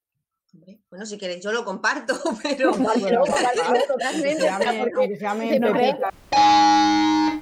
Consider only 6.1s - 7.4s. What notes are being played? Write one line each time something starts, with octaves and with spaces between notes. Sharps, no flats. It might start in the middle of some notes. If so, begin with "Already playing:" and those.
D#4 G#5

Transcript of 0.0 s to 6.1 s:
Bueno, si queréis, yo lo comparto, pero. No.